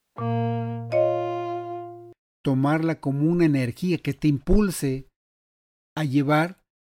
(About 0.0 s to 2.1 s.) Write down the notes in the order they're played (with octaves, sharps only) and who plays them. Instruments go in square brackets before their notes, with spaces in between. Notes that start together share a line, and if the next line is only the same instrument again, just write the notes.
[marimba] A#2 [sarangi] A#3
[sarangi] F4 [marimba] C#5 D#5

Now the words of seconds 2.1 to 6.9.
tomarla como una energía que te impulse a llevar